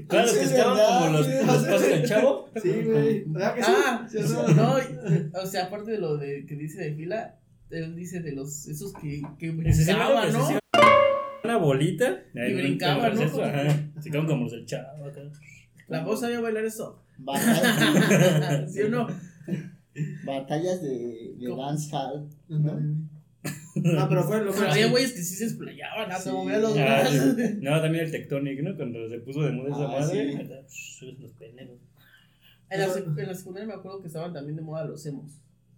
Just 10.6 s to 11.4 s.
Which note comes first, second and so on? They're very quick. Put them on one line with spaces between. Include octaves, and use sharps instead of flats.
F5 D5 C6 C#5